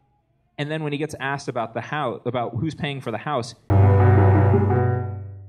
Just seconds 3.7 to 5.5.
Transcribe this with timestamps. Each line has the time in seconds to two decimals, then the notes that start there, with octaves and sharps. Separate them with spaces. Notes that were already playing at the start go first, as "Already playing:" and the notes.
Already playing: B1 G2
3.82 B3
4.00 B2
4.18 B1
4.35 B1
4.53 G#3
4.70 B2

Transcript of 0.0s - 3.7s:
And then when he gets asked about the house, about who's paying for the house,